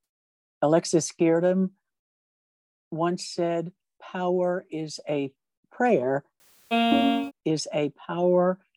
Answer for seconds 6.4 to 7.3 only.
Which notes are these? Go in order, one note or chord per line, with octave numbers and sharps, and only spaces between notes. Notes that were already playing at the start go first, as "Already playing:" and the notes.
A#3
C#4